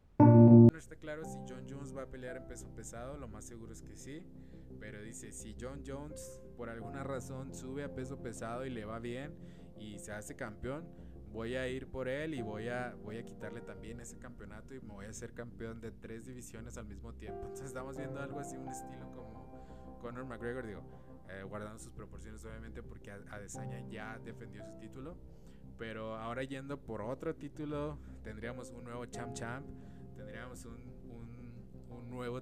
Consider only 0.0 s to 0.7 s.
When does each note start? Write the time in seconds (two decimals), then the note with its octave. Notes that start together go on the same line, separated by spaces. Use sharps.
0.20 A#2 D4
0.34 A#2
0.48 A#2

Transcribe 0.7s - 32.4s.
no está claro si John Jones va a pelear en peso pesado, lo más seguro es que sí. Pero dice, si John Jones por alguna razón sube a peso pesado y le va bien y se hace campeón, voy a ir por él y voy a, voy a quitarle también ese campeonato y me voy a hacer campeón de tres divisiones al mismo tiempo. Entonces estamos viendo algo así, un estilo como Conor McGregor, digo, eh, guardando sus proporciones obviamente porque Adesanya ya defendió su título. Pero ahora yendo por otro título, tendríamos un nuevo champ champ tendríamos un, un, nuevo